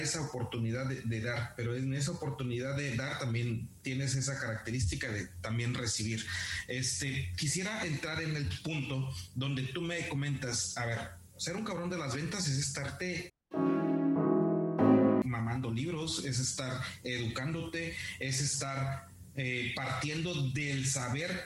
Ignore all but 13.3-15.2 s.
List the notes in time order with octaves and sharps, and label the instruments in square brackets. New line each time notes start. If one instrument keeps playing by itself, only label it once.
[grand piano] E3 G#3 D#4 F#4 [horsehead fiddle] C#4
[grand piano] E3 G#3 D#4 F#4
[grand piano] A2 G#3 D#4 F#4 [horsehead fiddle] C4